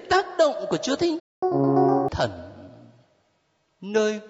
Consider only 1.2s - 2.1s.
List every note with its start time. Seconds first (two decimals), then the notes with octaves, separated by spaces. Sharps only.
1.42 F#4
1.52 C#3 F4
1.64 F4
1.76 F#4
1.88 G4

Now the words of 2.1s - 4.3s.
Thần nơi